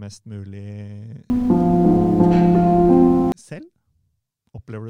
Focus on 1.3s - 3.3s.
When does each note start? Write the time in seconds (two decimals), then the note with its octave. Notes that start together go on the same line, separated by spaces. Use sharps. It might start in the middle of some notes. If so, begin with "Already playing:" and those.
Already playing: B3
1.50 F3
1.84 G#2
2.20 F3
2.55 F4
2.89 C4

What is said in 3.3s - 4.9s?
selv? Opplever